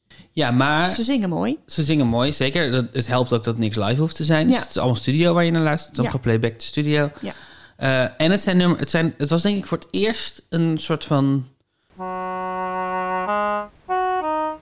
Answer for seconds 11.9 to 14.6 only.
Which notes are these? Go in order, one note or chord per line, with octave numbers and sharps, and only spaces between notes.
F#3
G#3
F#4
D#4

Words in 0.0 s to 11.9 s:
Ja, maar Ze zingen mooi. ze zingen mooi, zeker. Dat, het helpt ook dat niks live hoeft te zijn. Dus Ja. het is allemaal studio waar je naar luistert. Het is Ja. allemaal geplaybacked studio. Ja. Eh, en het, zijn nummer, het, zijn, het was denk ik voor het eerst een soort van